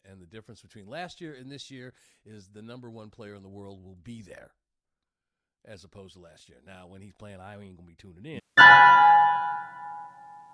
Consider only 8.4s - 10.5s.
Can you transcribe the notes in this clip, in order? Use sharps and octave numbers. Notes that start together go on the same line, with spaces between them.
G#5 B5 F6 F#6 A6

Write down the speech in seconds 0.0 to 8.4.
And the difference between last year and this year is the number one player in the world will be there as opposed to last year. Now, when he's playing, I ain't going to be tuning in.